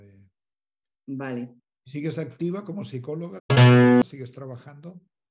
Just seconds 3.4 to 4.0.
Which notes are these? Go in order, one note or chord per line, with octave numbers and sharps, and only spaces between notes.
C#3
B2